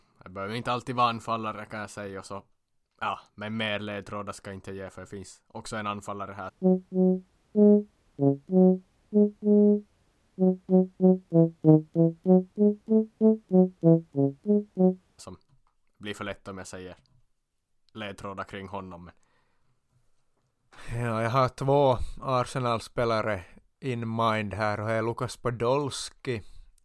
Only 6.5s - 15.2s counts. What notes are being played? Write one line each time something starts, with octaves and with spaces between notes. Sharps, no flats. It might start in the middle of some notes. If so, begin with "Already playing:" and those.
F#3
F#3
G#3
C#3
F#3
G#3
G#3
F#3
F#3
F#3
E3
D#3
E3
F#3
G#3
A3
A3
F#3
E3
C#3
G#3
F#3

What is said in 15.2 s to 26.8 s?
som blir för lätt om jag säger ledtrådar kring honom. Men... Ja, jag har två Arsenal-spelare in mind här och det är Lukas Podolski